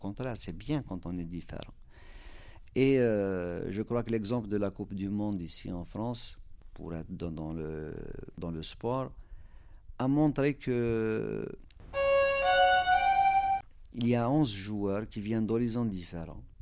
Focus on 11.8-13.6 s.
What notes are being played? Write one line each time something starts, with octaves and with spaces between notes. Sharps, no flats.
C#5
F#5
G5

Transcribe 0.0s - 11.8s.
contraire, c'est bien quand on est différent. Et euh, je crois que l'exemple de la Coupe du Monde ici en France, pour être dans, le, dans le sport, a montré que